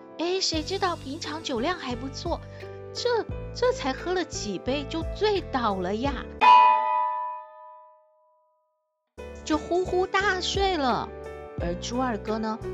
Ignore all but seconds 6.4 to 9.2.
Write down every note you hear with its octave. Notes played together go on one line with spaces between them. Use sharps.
D#5 A5 B5